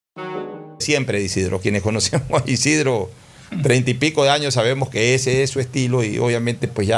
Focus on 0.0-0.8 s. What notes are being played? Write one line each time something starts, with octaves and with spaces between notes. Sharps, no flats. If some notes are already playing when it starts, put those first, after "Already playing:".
D#3 F#3
G#3 B3 D4 G#4
D#3